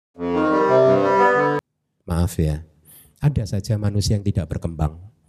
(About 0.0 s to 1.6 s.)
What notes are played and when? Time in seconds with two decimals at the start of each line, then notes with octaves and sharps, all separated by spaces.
0.17 F2
0.34 D#3
0.51 G3
0.68 C3
0.85 G2
1.02 G3
1.18 B3
1.35 D3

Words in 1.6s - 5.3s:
Maaf ya, ada saja manusia yang tidak berkembang.